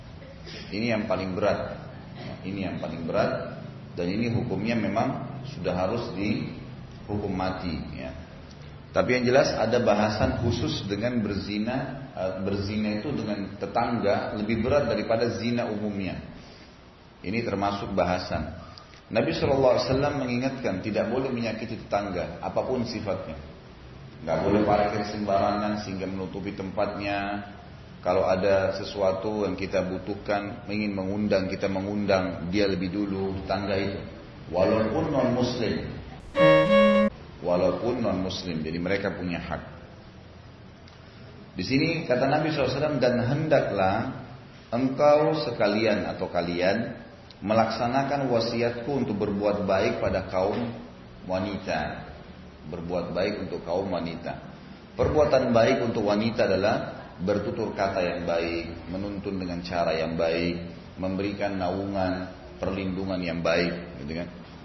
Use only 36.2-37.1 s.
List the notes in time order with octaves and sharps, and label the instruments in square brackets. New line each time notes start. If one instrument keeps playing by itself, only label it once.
[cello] D#3 [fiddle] C#5
[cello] G#3 [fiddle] C#5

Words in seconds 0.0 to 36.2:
Ini yang paling berat. Ini yang paling berat. Dan ini hukumnya memang sudah harus dihukum mati ya. Tapi yang jelas ada bahasan khusus dengan berzina eh, berzina itu dengan tetangga lebih berat daripada zina umumnya. Ini termasuk bahasan. Nabi SAW mengingatkan tidak boleh menyakiti tetangga apa pun sifatnya. Nggak boleh parkir sembarangan sehingga menutupi tempatnya, kalau ada sesuatu yang kita butuhkan, ingin mengundang, kita mengundang dia lebih dulu, tangga itu. walaupun non muslim,